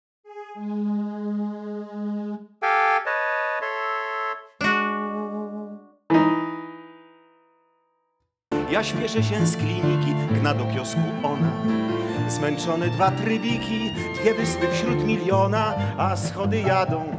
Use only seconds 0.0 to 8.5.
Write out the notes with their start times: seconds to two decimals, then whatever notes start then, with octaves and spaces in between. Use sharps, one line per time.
0.24 G#4
0.54 G#3
2.62 G4 A4 F5 G5 G#5
3.06 B4 C#5 D#5 A5
3.61 A4 C#5 E5 C6
4.61 G#3 D4 F#4
6.10 E3 D#4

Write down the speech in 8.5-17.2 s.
Ja śpieszę się z kliniki, gna do kiosku ona. Zmęczone dwa trybiki, dwie wyspy wśród miliona, a schody jadą,